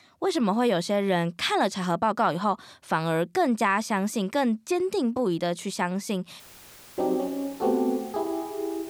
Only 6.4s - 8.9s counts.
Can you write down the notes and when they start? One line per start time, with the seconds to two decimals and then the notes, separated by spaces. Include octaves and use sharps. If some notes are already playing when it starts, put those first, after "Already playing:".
6.98 F#3 C4 D4 D#4 G4
7.20 C#4
7.60 A3 B3 C4 F#4 G4 A4
8.14 E4 G4 G#4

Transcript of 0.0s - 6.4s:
为什么会有些人看了查核报告以后，反而更加相信、更坚定不移的去相信